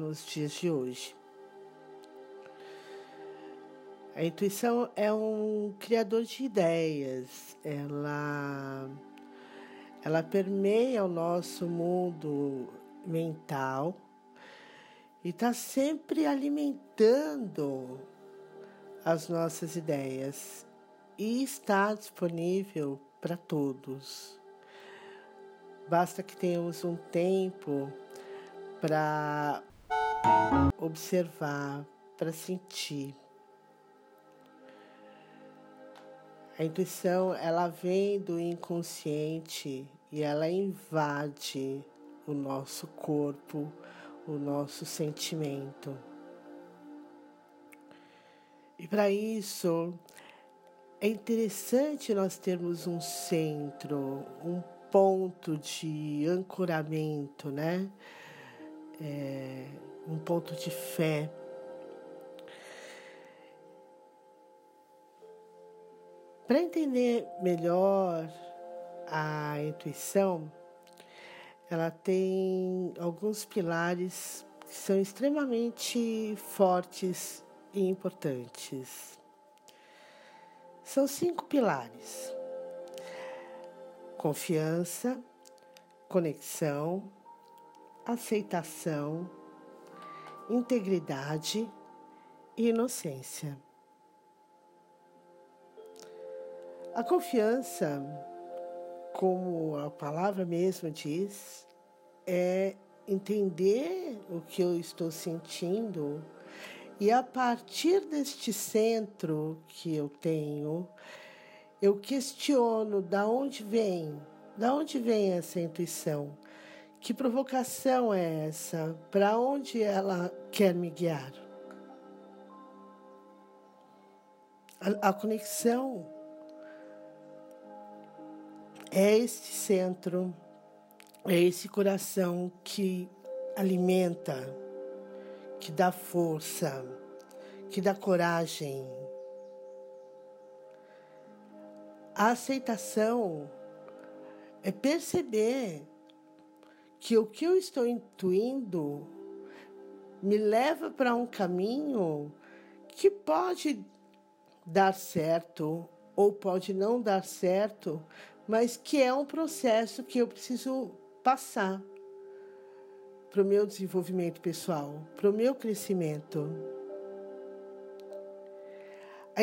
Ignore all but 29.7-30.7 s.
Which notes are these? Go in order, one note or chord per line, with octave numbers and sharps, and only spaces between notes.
A4 F#5
B1 A2 A4 E5 F#5 A#5
F2 D3 C#4 G#4 C#5